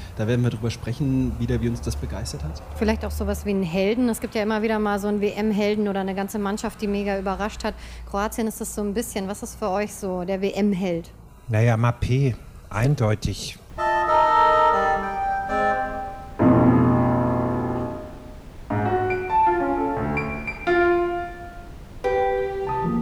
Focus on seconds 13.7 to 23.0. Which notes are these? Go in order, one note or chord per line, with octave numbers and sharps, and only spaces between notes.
F4 D#5 E5 A5
D#4 A4 A#4 D#5
G3 D5
G5
G#3 C4 D5 G5
A1 F2 B2
G#2
F#4
D7
A5
F4
C#4
A4
D2
D7
D7
F4
G4 B4
C2 A5 D#6
E2 F3 A#3